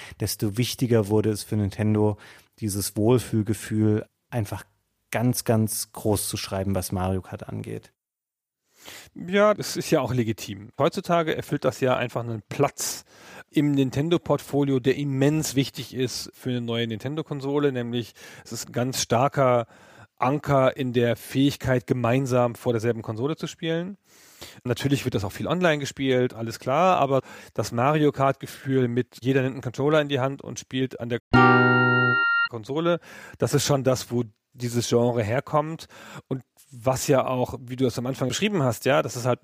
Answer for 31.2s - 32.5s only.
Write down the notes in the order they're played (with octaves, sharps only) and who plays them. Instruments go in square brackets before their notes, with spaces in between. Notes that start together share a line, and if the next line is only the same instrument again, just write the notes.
[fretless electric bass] B2 [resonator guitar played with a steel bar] D#4 G4 [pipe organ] A#5 F6